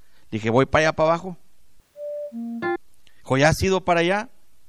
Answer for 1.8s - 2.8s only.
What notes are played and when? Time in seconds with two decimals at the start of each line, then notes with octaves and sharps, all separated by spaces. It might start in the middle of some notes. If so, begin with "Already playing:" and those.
1.96 D5
2.32 A#3
2.62 F4 G5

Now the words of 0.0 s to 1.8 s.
Dije, voy para allá, para abajo.